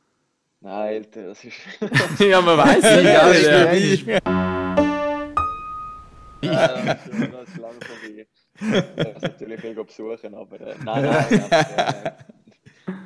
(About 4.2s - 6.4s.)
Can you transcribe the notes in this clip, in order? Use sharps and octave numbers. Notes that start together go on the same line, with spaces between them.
F#2
D4
D#6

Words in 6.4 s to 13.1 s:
Das ist, ist lange vorbei. Ich muss natürlich viel besuchen, aber äh, nein, nein, einfach, äh,